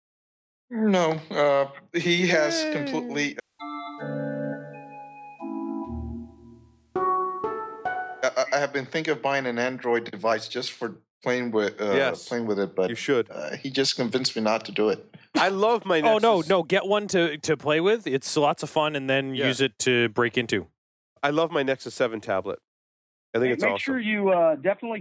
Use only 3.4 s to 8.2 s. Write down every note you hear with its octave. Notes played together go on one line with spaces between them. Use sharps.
D4 F5 D6 E6
D3 A3 C#4 B4 C5 D5
G#5
A3 C4 C#4 E4
D#2 A#2
F#4
A4
F#5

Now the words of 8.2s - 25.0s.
I, I have been thinking of buying an Android device just for playing with uh, Yes. playing with it, but You should. uh, he just convinced me not to do it. I love my Nexus. Oh no, no, get one to to play with. It's lots of fun, and then Yeah. use it to break into. I love my Nexus 7 tablet. I think it's Make awesome. sure you uh, definitely